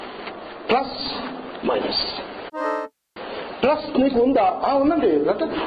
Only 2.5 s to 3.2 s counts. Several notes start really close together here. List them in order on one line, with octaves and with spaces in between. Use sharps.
D#4 C5 D4 D#5 A4